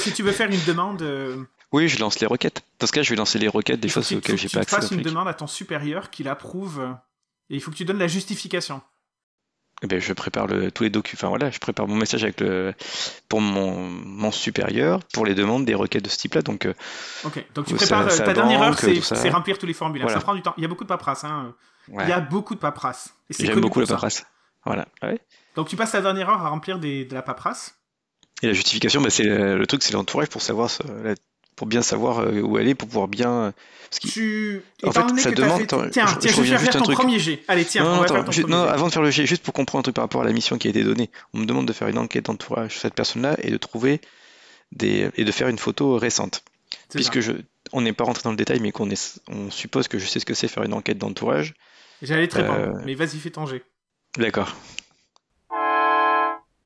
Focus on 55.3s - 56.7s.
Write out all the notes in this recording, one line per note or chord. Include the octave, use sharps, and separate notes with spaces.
D4 E4 A4 F#5 G#5 C6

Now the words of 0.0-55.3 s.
si tu veux faire une demande. Oui, je lance les requêtes. Dans ce cas, je vais lancer les requêtes des choses auxquelles j'ai pas accès. Tu fasses une demande à ton supérieur qu'il approuve et il faut que tu donnes la justification. Eh ben, je prépare le, tous les documents. Enfin voilà, je prépare mon message avec le, pour mon, mon supérieur pour les demandes des requêtes de ce type-là. Donc, euh, ok. Donc tu prépares ta dernière heure, c'est remplir tous les formulaires. Ça prend du temps. Il y a beaucoup de paperasse. Hein. Il y a beaucoup de paperasse. J'aime beaucoup la paperasse. Voilà. Ouais. Donc tu passes ta dernière heure à remplir des, de la paperasse. Et la justification, bah, c'est le truc, c'est l'entourage pour savoir pour bien savoir euh, où elle est, pour pouvoir bien. Parce tu. En fait, ça demande. Fait... Tiens, je, tiens, je, je vais faire ton premier jet. Allez, tiens, non, on va attends, faire ton non, avant de faire le jet, juste pour comprendre un truc par rapport à la mission qui a été donnée, on me demande de faire une enquête d'entourage sur cette personne-là et de trouver des et de faire une photo récente. Puisque je, on n'est pas rentré dans le détail, mais qu'on est, on suppose que je sais ce que c'est faire une enquête d'entourage. J'allais très euh... mais vas-y, fais ton jet. D'accord.